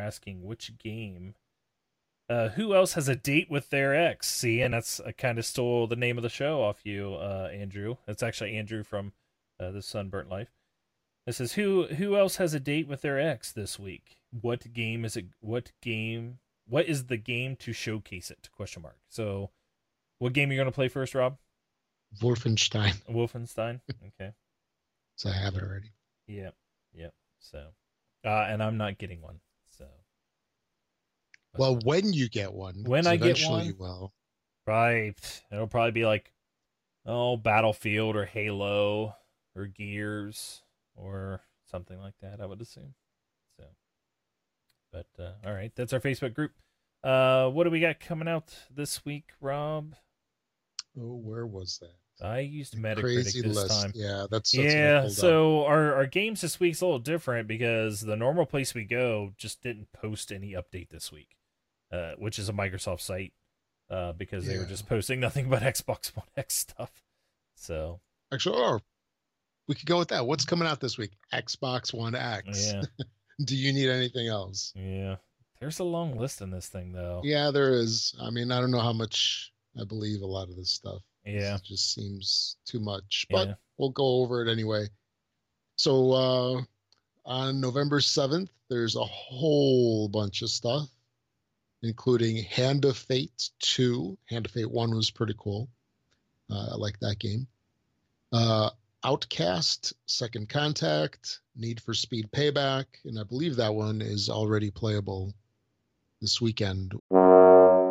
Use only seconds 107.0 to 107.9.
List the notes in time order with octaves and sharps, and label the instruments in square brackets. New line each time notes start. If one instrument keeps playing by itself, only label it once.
[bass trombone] F#2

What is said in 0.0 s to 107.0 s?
asking which game. Uh, who else has a date with their ex? See, and that's I kind of stole the name of the show off you, uh, Andrew. That's actually Andrew from uh, the Sunburnt Life. It says who who else has a date with their ex this week? What game is it? What game? What is the game to showcase it? Question mark. So, what game are you going to play first, Rob? Wolfenstein. Wolfenstein. Okay. So I have it already. Yep. Yep. So, uh, and I'm not getting one. So, But- Well, when you get one, when I get eventually one? you will. right, it'll probably be like, oh, Battlefield or Halo or Gears or something like that. I would assume. So, but uh, all right, that's our Facebook group. Uh, what do we got coming out this week, Rob? Oh, where was that? I used Metacritic Crazy this list. time. Yeah, that's, that's yeah, up. so our, our games this week's a little different because the normal place we go just didn't post any update this week, uh, which is a Microsoft site uh, because they were just posting nothing but Xbox One X stuff. So actually, or we could go with that. What's coming out this week? Xbox One X. yeah, Do you need anything else? yeah. There's a long list in this thing though. Yeah, there is. I mean, I don't know how much I believe a lot of this stuff. Yeah. It just seems too much, but Yeah. we'll go over it anyway. So, uh, on November 7th, there's a whole bunch of stuff, including Hand of Fate 2. Hand of Fate 1 was pretty cool. Uh, I like that game. Uh, Outcast, Second Contact, Need for Speed Payback, and I believe that one is already playable this weekend